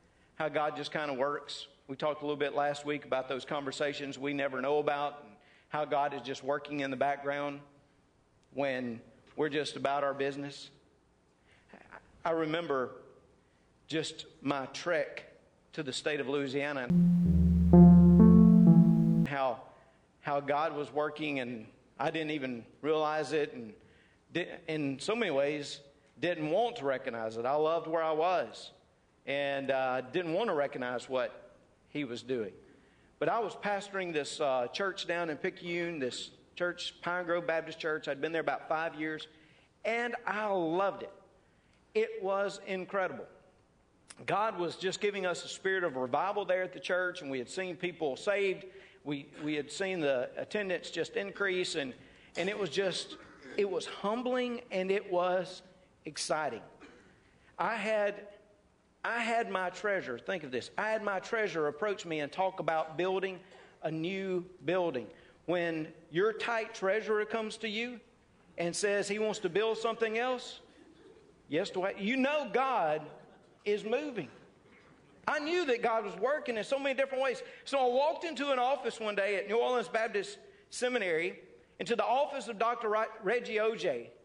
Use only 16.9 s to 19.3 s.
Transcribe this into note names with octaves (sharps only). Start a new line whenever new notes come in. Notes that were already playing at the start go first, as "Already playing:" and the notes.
Already playing: F3
D#2
F3
A3
E3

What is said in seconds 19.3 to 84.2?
how, how God was working, and I didn't even realize it. And in so many ways, didn't want to recognize it. I loved where I was and uh, didn't want to recognize what he was doing. But I was pastoring this uh, church down in Picayune, this church, Pine Grove Baptist Church. I'd been there about five years, and I loved it. It was incredible. God was just giving us a spirit of revival there at the church, and we had seen people saved. We, we had seen the attendance just increase, and, and it was just, it was humbling and it was exciting. I had, I had my treasure, think of this, I had my treasure approach me and talk about building a new building. When your tight treasurer comes to you and says he wants to build something else, yes, Dwight, you know God is moving. I knew that God was working in so many different ways. So I walked into an office one day at New Orleans Baptist Seminary, into the office of Dr. Reggie Ogea.